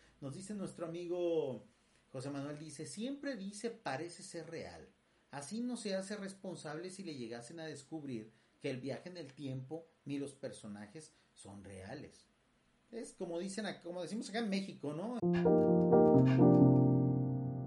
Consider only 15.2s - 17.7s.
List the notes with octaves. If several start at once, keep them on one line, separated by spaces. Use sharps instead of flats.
F3
A#3 D#4 G4 A#4
F3
A#3 D#4 G4 A#4
C3
F3 A#3 D4 G4
C3